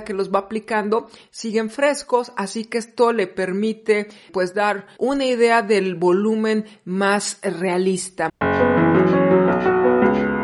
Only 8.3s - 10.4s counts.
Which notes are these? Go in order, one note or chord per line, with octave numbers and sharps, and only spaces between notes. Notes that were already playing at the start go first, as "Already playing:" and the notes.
F#1
B3
E3
F#2
C#4
F#3
B1
F#4
B3
C#2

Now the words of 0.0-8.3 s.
que los va aplicando, siguen frescos, así que esto le permite pues dar una idea del volumen más realista,